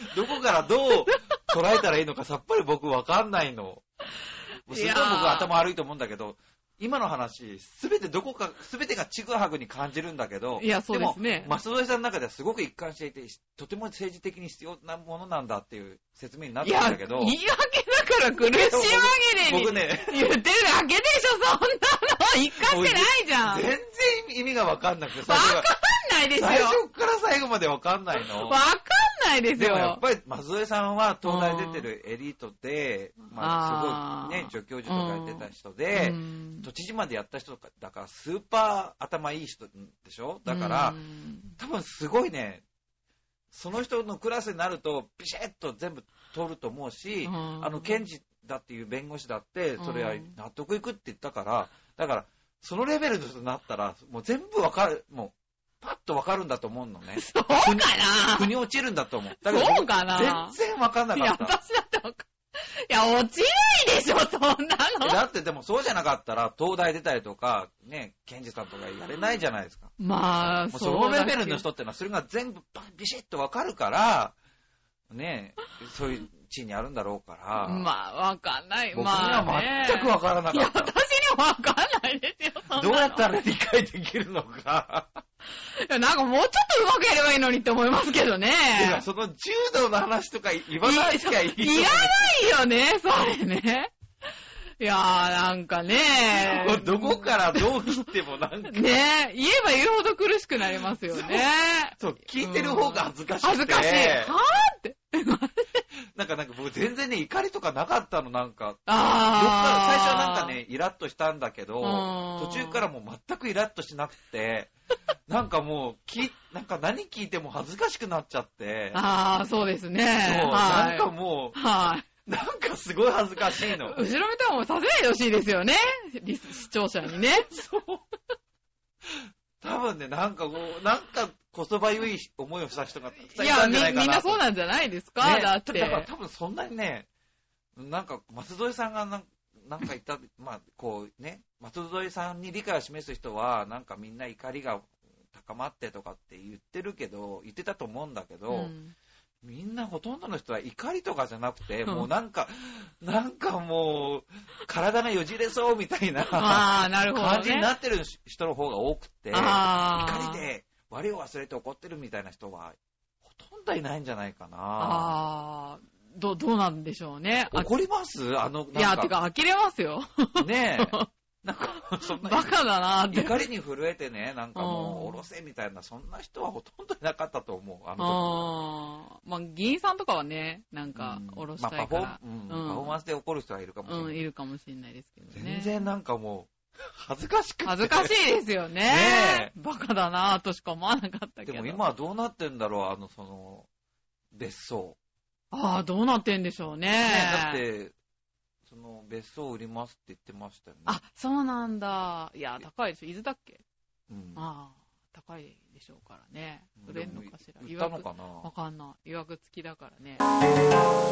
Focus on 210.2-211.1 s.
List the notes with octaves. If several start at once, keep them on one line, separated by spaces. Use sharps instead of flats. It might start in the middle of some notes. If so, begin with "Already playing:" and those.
Already playing: G#3 B3 C#4
D3 F#3
D3 F#3
F3 G#3